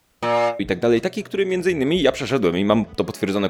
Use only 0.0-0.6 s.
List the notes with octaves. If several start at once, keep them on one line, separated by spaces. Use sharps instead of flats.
A#2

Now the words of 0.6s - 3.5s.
i tak dalej, taki, który między innymi ja przeszedłem i mam to potwierdzone